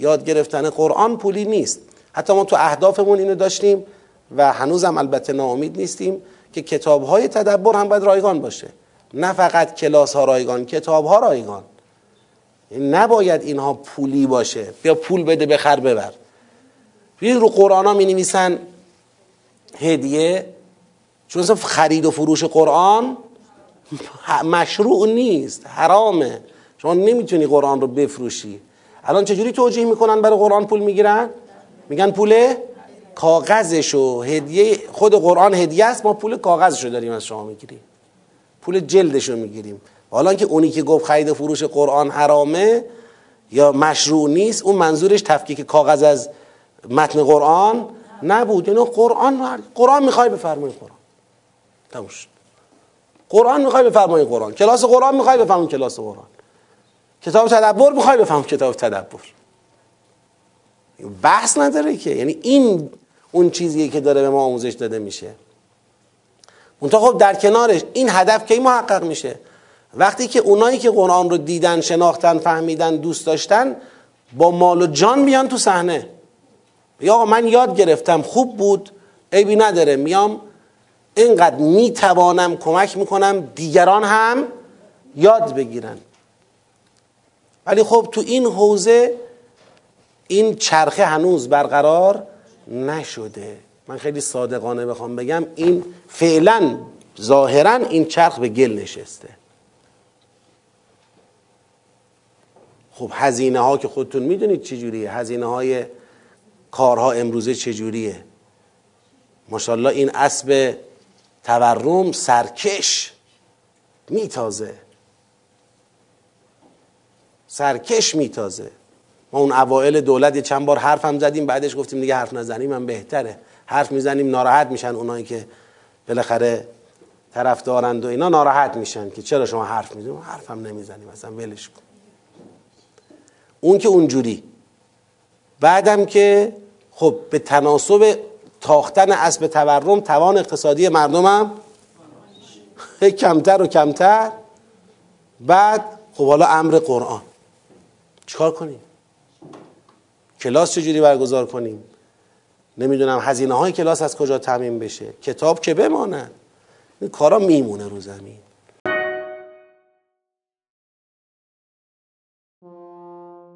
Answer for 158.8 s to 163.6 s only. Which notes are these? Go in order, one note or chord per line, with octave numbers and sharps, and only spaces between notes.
F#4 D#5 F#5
F3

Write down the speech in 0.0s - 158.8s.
یاد گرفتن قرآن پولی نیست. حتی ما تو اهدافمون اینو داشتیم و هنوزم البته ناامید نیستیم که کتاب های تدبر هم باید رایگان باشه. نه فقط کلاس ها رایگان کتاب ها رایگان. نباید اینها پولی باشه. بیا پول بده بخر ببر. بیا رو قرآن ها می نویسن هدیه چون خرید و فروش قرآن مشروع نیست حرامه. شما نمی‌تونی قرآن رو بفروشی. الان چجوری توجیه می‌کنن برای قرآن پول می‌گیرن؟ میگن پول کاغذشو هدیه خود قرآن هدیه است ما پول کاغذشو داریم از شما می‌گیریم. پول جلدشو می‌گیریم. حالا که اونی که گفت خرید و فروش قرآن حرامه یا مشروع نیست اون منظورش تفکیک کاغذ از متن قرآن نبود. یعنی قرآن قرآن می‌خوای بفرمایید قرآن. تموش قرآن می‌خوای بفرمایید قرآن. کلاس قرآن می‌خوای بفرمایید کلاس قرآن. کتاب تدبر می‌خوای بفهم کتاب تدبر. بحث نداره که. یعنی این اون چیزیه که داره به ما آموزش داده میشه. منتها خب در کنارش این هدف کی محقق میشه؟ وقتی که اونایی که قرآن رو دیدن شناختن فهمیدن دوست داشتن با مال و جان بیان تو صحنه. یا من یاد گرفتم خوب بود. عیبی نداره میام. اینقدر می‌توانم کمک می‌کنم دیگران هم یاد بگیرن. ولی خب تو این حوزه این چرخه هنوز برقرار نشده. من خیلی صادقانه بخوام بگم این فعلا ظاهرا این چرخ به گل نشسته. خب هزینه ها که خودتون می‌دونید چجوریه؟ هزینه های کارها امروزه چجوریه؟ ماشاءالله این اسب تورم سرکش میتازه. سرکش میتازه. ما اون اوائل دولت یه چند بار حرف هم زدیم بعدش گفتیم دیگه حرف نزنیم هم بهتره. حرف می‌زنیم ناراحت میشن اونایی که بالاخره طرف دارند و اینا ناراحت میشن که چرا شما حرف می‌زنید؟ حرف هم نمی‌زنیم اصلا ولش کن. اون که اونجوری. بعدم که خب به تناسب تاختن اسب تورم توان اقتصادی مردمم کمتر و کمتر. بعد خب حالا امر قرآن. چیکار کنیم؟ کلاس چجوری برگزار کنیم؟ نمی‌دونم هزینه های کلاس از کجا تعمین بشه؟ کتاب که بماند؟ این کارا میمونه رو زمین.